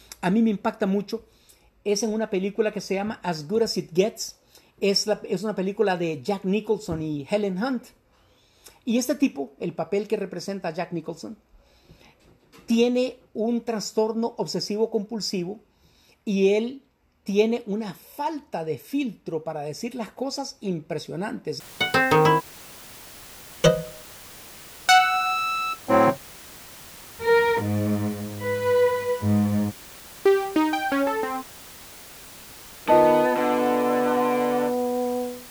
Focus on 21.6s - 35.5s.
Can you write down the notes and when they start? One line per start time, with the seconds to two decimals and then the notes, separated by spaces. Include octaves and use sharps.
21.81 F#5
21.94 C4
22.11 D#3
22.25 E4
23.64 B4 C5 D#5
24.89 F#5 E6
25.89 A2 F#3 C4
27.23 A#4
27.62 G#2
28.41 B4
29.21 G#2
30.25 G4
30.56 D#4
30.73 G5
30.92 C#4
31.07 A4
31.23 C4
32.88 D#3 B3 F4 D#5 A5
33.37 D3 B3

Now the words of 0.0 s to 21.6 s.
a mí me impacta mucho. Es en una película que se llama As Good as It Gets. Es, es una película de Jack Nicholson y Helen Hunt. Y este tipo, el papel que representa Jack Nicholson, tiene un trastorno obsesivo compulsivo y él tiene una falta de filtro para decir las cosas impresionantes.